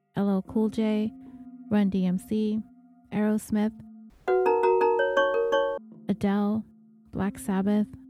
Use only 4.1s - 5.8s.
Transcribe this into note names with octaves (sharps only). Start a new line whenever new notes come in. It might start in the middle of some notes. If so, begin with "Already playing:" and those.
F#4 B4 F#5
D#4 A#4 A#5
F#4 A#4 A#5
D#4 A#4 A#5
C#5
D#4 C#5 C#6
A#4
D#4 C#5 C#6